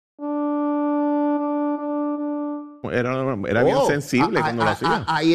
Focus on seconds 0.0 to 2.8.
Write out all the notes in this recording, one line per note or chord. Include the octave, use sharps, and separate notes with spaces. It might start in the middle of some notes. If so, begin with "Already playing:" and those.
D4
D4
D4
D4